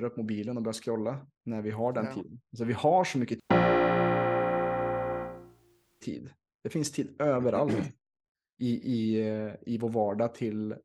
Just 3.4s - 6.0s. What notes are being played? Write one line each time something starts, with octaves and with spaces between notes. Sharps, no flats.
A#1 C4